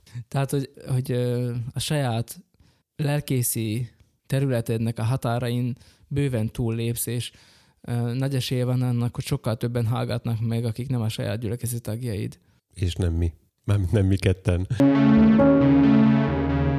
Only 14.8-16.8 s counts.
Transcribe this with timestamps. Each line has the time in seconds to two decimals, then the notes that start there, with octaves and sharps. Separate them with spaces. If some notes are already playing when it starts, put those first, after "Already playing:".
Already playing: C#3 C#4
14.95 A3
15.17 D#2
15.38 D#2 C#4
15.61 C#3
15.83 A3
16.05 C#3
16.27 D#2
16.49 C#3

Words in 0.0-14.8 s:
Tehát, hogy, hogy a saját lelkészi területednek a határain bőven túllépsz, és nagy esélye van annak, hogy sokkal többen hallgatnak meg, akik nem a saját gyülekezeti tagjaid. És nem mi. Mármint nem mi ketten.